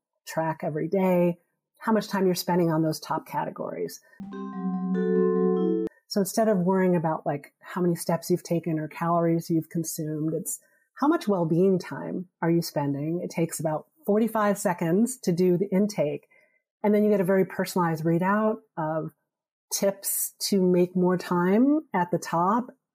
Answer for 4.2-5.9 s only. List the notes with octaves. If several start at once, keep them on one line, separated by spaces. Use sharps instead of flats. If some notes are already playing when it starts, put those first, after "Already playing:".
Already playing: G3
C4 G4
F#3
F#3
F#4 A4
C4
F#3
E4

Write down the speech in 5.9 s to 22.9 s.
So instead of worrying about like how many steps you've taken or calories you've consumed, it's how much well-being time are you spending? It takes about 45 seconds to do the intake. And then you get a very personalized readout of tips to make more time at the top